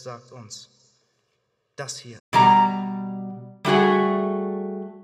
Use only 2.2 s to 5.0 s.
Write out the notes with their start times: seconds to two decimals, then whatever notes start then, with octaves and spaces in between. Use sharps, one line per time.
2.33 B2 G3 A#5
3.65 G3 A3 F#4 G#4